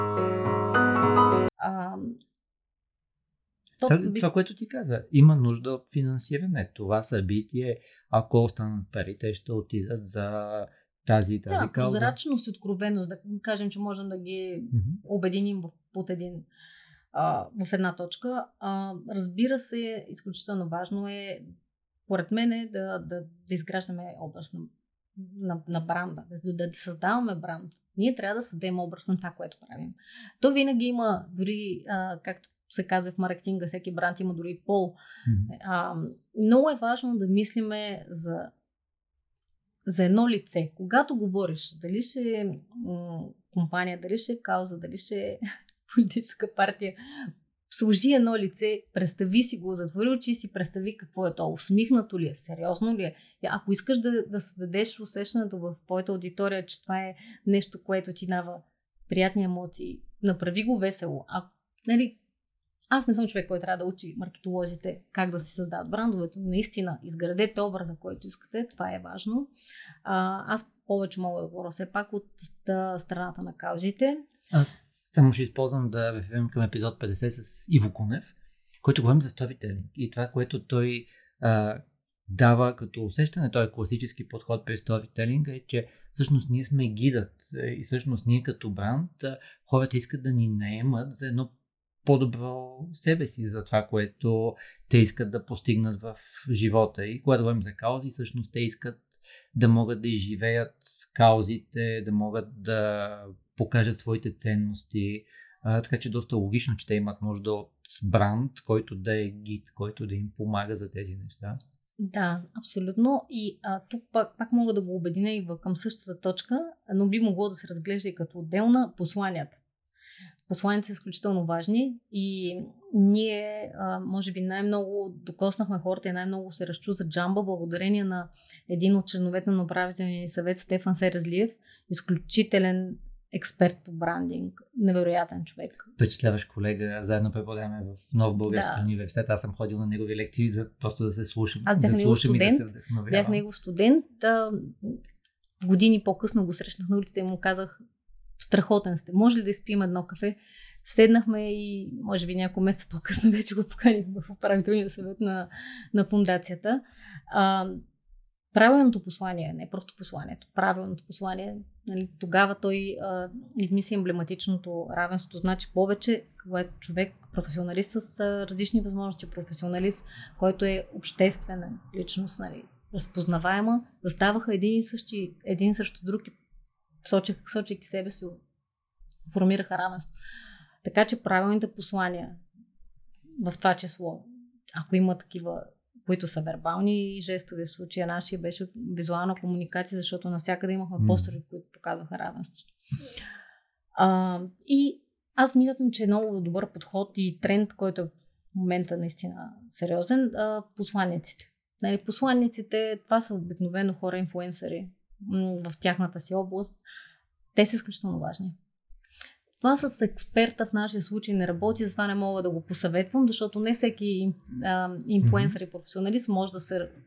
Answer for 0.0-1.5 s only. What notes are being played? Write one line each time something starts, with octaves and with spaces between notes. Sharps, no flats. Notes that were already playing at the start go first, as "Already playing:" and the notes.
Already playing: G#2 C#6 E6
F#3
G#2
B3 D#6 F#6
C#6 E6
G#2
B5 D#6
F#3